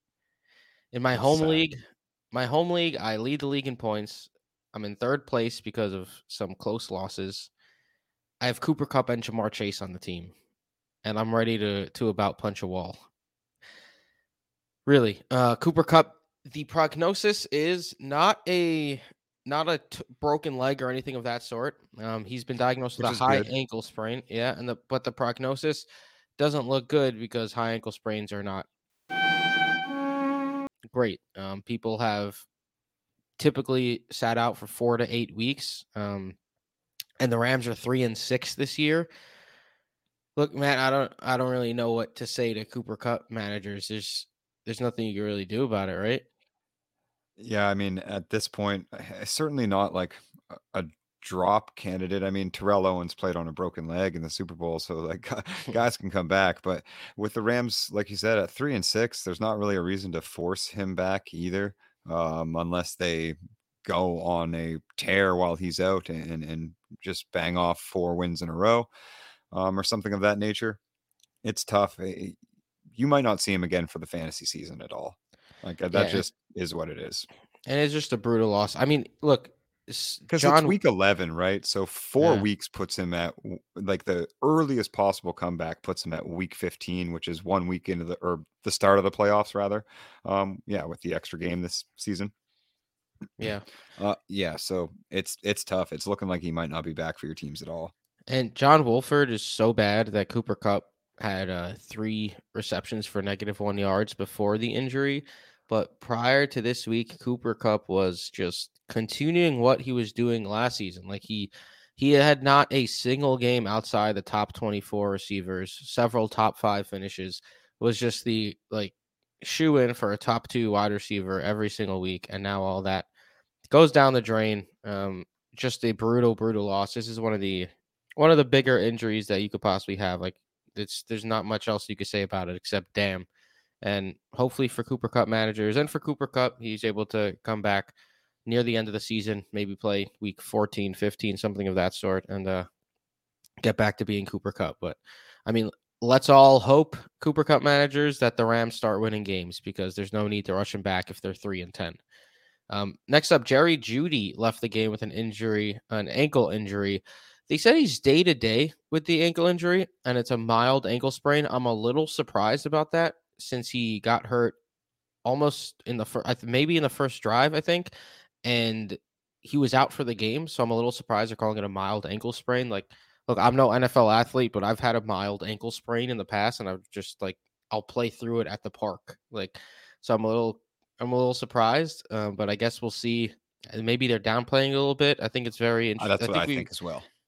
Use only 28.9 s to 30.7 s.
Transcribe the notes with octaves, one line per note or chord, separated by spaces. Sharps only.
G5
C#4